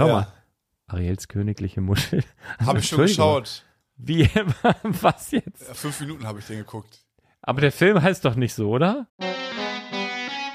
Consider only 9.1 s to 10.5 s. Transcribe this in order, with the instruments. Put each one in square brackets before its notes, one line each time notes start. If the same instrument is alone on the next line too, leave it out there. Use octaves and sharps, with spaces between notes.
[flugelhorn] F#3 [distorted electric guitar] C4
[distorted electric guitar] A#3
[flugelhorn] G#3 [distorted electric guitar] B3
[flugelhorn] G3 [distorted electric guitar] B3
[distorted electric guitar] C#4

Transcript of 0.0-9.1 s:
Hör Ja. mal. Ariels königliche Muschel. hab ich schon geschaut. Wie, was jetzt? Ja, fünf Minuten habe ich den geguckt. Aber der Film heißt doch nicht so, oder?